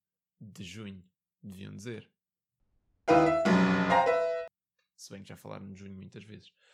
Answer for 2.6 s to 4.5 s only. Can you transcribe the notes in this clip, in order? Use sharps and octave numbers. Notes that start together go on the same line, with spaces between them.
D#2 D#4 E4 B4 F5 G5
E5
F1 B1 F#2
C5 F5 G5 G#5 A#5 A#6
B4 E5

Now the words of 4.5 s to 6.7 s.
Se bem que já falaram de junho muitas vezes.